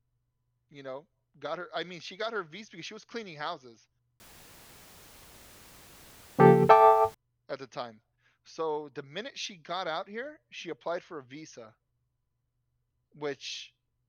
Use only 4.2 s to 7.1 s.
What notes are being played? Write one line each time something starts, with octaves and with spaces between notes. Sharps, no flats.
C#3 F3 A#3 G4 A4
A4 E5 G5 A5 D6